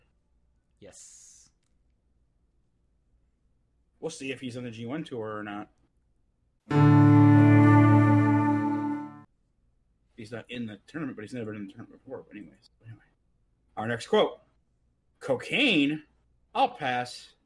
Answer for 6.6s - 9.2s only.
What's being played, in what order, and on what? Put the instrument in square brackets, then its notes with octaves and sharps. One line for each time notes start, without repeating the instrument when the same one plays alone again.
[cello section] A2 [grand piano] D3 [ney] D4